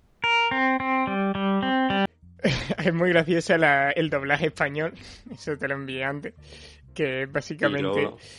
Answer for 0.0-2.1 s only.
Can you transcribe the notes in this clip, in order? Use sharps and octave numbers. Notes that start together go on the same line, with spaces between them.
A#4
C4
C4
G3
G3
C4
G3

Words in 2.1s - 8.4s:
es muy graciosa la- el doblaje español. Eso te lo envié antes. Que básicamente.